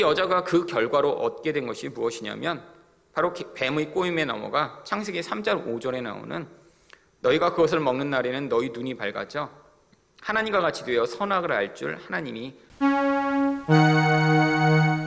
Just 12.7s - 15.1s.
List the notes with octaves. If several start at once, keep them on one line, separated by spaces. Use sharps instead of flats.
C#4
D#3 F#5 C#7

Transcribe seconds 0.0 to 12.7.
여자가 그 결과로 얻게 된 것이 무엇이냐면 바로 뱀의 꼬임에 넘어가 창세기 3장 5절에 나오는 너희가 그것을 먹는 날에는 너희 눈이 밝아져 하나님과 같이 되어 선악을 알줄 하나님이